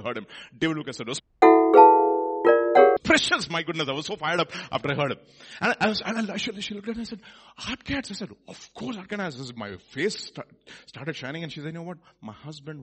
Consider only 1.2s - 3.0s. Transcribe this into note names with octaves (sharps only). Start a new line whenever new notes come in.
E4 F#4 A4 E5 F#5
G#4 B4 F5 A5
F4 A#4 D5
G4 G#4 A#4 C#5 F5 F#5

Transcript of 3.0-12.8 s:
precious, my goodness, I was so fired up after I heard him. And I was, and I, she, she looked at me and said, Art Katz. I said, of course Art Katz. My face start, started shining and she said, you know what? My husband